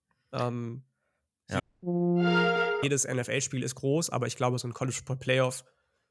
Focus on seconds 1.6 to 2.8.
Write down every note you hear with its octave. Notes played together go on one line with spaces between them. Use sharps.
F3
G#4 A#4 F5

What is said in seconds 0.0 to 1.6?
Ähm, ja.